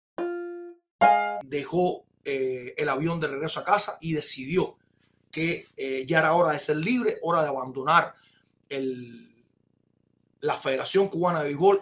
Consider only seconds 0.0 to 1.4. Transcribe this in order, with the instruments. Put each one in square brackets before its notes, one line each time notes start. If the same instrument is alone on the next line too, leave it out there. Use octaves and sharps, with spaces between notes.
[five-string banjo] F4
[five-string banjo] G#3 D#5 G#5 [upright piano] F5